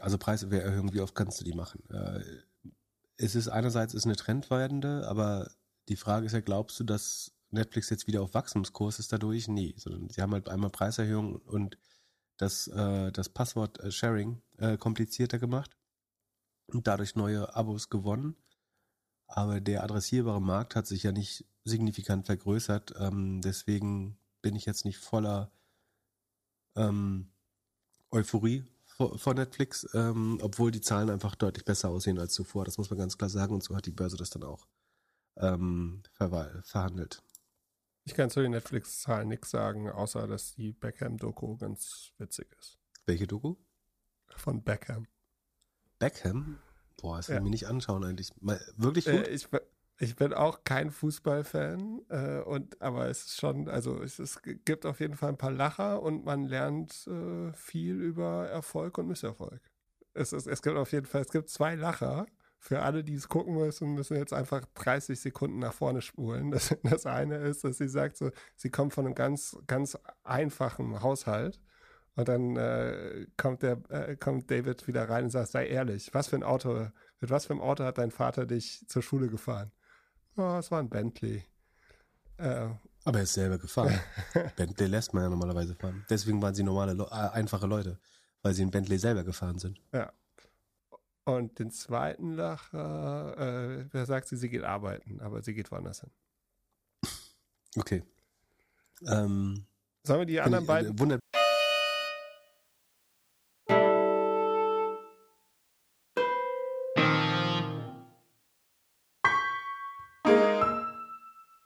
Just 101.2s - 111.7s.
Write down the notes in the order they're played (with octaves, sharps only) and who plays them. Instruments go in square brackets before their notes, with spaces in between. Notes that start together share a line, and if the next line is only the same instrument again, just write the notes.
[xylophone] D5 F5 D#6 [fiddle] D#5 F#6
[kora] G3 D4 E4 [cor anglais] A4
[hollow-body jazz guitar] B4 [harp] C5
[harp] A#2 C4 [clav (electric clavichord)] D#3 [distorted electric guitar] F3
[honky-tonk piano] C#6 G6 B6
G#3 A#3 D#4
E6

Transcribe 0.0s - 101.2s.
also Preiserhöhung, wie oft kannst du die machen? Äh, es ist einerseits ist eine trendwerdende, aber die Frage ist ja, glaubst du, dass Netflix jetzt wieder auf Wachstumskurs ist dadurch? Nee, sondern sie haben halt einmal Preiserhöhung und das, äh, das Passwort-Sharing äh, komplizierter gemacht und dadurch neue Abos gewonnen. Aber der adressierbare Markt hat sich ja nicht signifikant vergrößert. Ähm, deswegen bin ich jetzt nicht voller ähm, Euphorie vor, Netflix, ähm, obwohl die Zahlen einfach deutlich besser aussehen als zuvor. Das muss man ganz klar sagen. Und so hat die Börse das dann auch ähm, ver verhandelt. Ich kann zu den Netflix-Zahlen nichts sagen, außer dass die Beckham-Doku ganz witzig ist. Welche Doku? Von Beckham. Beckham? Boah, das will ja. ich mir nicht anschauen eigentlich. Mal, wirklich gut? Äh, ich, ich bin auch kein Fußballfan, äh, und aber es ist schon, also es, es gibt auf jeden Fall ein paar Lacher und man lernt äh, viel über Erfolg und Misserfolg. Es, es, es gibt auf jeden Fall, es gibt zwei Lacher für alle, die es gucken müssen, müssen jetzt einfach 30 Sekunden nach vorne spulen. Das, das eine ist, dass sie sagt, so, sie kommt von einem ganz, ganz einfachen Haushalt. Und dann äh, kommt der, äh, kommt David wieder rein und sagt, sei ehrlich, was für ein Auto, mit was für einem Auto hat dein Vater dich zur Schule gefahren? Oh, es war ein Bentley. Äh, aber er ist selber gefahren. Bentley lässt man ja normalerweise fahren. Deswegen waren sie normale, äh, einfache Leute, weil sie in Bentley selber gefahren sind. Ja. Und den zweiten Lacher, äh, da sagt sie, sie geht arbeiten, aber sie geht woanders hin. Okay. Ähm, Sollen wir die anderen ich, beiden? Wundert